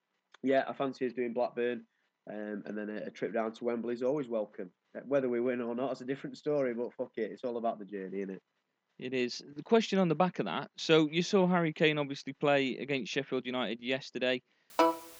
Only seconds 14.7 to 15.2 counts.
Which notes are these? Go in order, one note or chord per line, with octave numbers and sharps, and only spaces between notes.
E3 E4